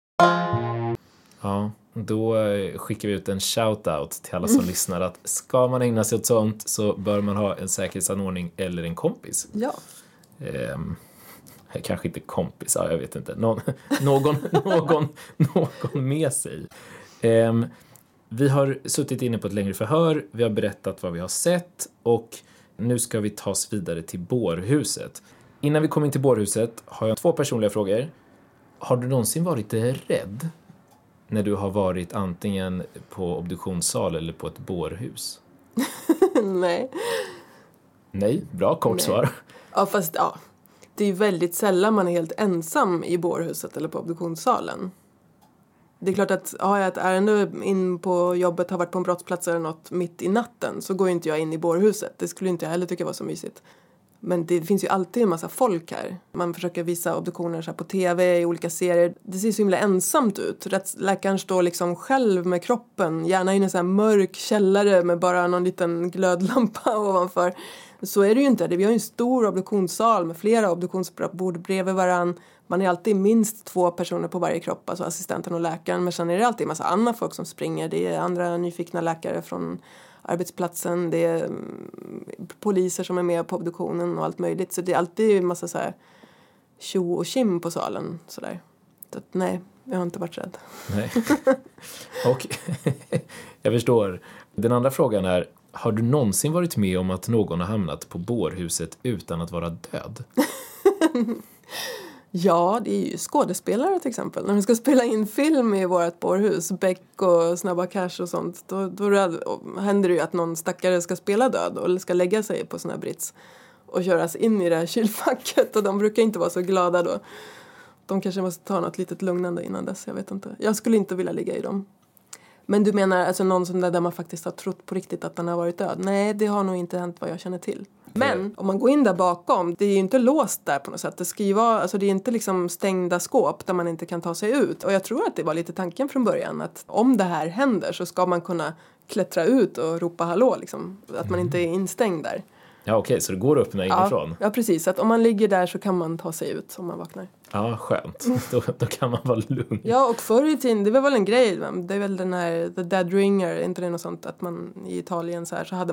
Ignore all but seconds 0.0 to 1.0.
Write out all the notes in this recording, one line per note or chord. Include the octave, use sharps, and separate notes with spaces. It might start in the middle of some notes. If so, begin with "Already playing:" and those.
F3 G#3 F4
A#2